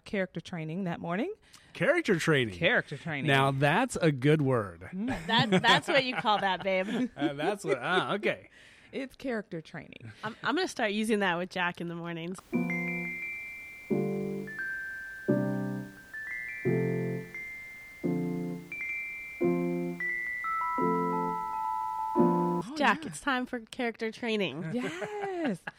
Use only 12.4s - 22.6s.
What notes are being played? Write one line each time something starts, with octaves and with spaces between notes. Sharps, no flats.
F3 B3 F4 D7
C7
D7
C7
D7
D3 G3 D4 F4
A6
G6
C3 G3 D4 G4
G6
A6
B6
C7
D7
C3 F3 A3
C7
D3 F3 C4
D7
C7
D7
F3 C4 F4
B6
C7
B6
E6
B5
F3 A3 C4 B5
B5
A5
B5
A5
B5
B5
A5
F3 B3 D4 F4 B5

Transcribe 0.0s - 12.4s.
character training that morning, Character training. character training. Now that's a good word. that, that's what you call that, babe. Uh, that's what. Ah, okay. It's character training. I'm, I'm going to start using that with Jack in the mornings.